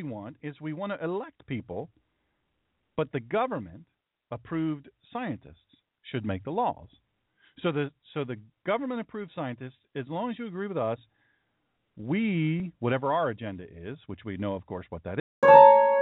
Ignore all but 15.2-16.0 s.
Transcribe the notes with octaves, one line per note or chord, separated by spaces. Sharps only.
C#5
A5
A#5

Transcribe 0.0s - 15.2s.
want is we want to elect people, but the government approved scientists should make the laws. So the so the government approved scientists, as long as you agree with us, we, whatever our agenda is, which we know of course what that